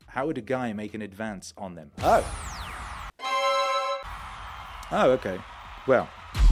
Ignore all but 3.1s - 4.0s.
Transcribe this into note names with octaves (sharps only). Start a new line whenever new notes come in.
C#5 G5 C6 E6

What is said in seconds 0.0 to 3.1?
How would a guy make an advance on them? Oh.